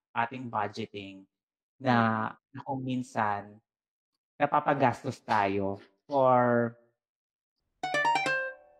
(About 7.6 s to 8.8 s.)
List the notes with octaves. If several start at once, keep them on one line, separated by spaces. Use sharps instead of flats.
F#5
D5
A#5
G5
C5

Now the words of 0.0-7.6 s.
ating budgeting na na kung minsan napapagastos tayo or